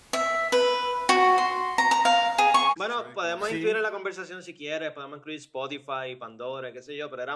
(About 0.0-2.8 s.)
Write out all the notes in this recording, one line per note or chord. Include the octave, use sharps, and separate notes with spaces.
E5
B4
F#4
C6
A#5
A#5
F5
G#4
C#6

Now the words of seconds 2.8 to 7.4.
Bueno, right? podemos Sí. incluir en la conversación si quieres, podemos incluir Spotify, Pandora, qué sé yo, pero era